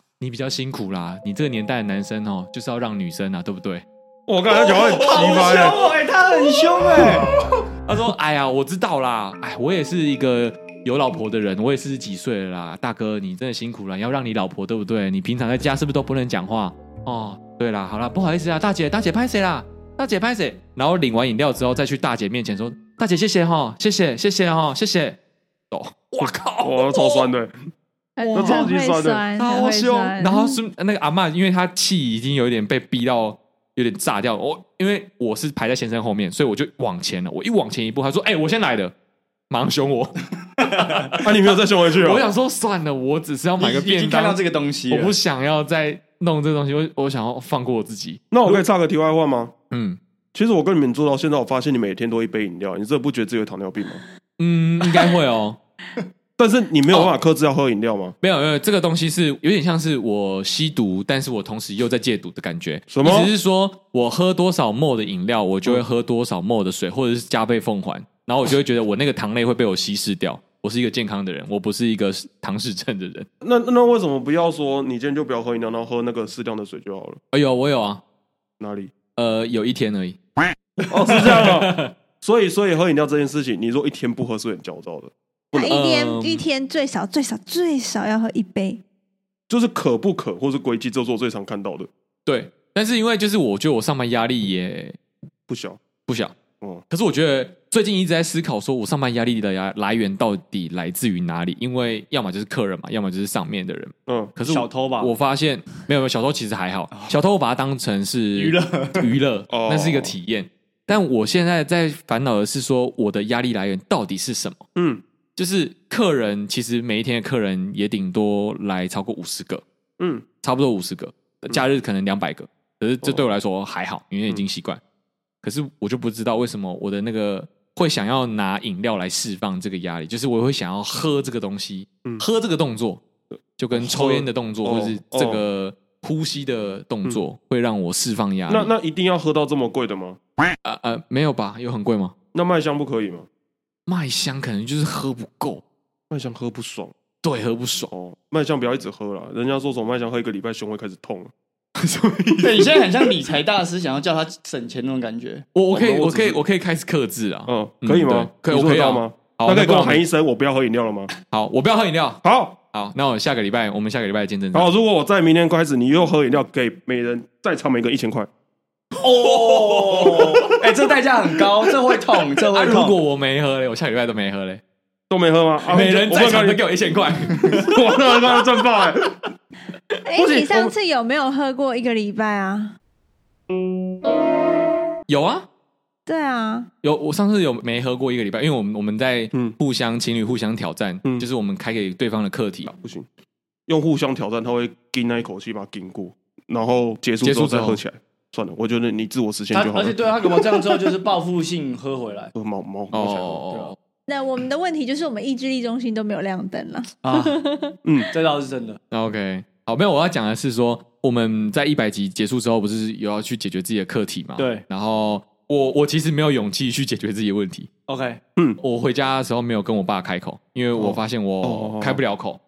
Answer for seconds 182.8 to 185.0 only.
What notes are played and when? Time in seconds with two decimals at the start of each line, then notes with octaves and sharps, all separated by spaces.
183.49 F#3
184.04 E3 A#3 C#4 D#4 F4 E5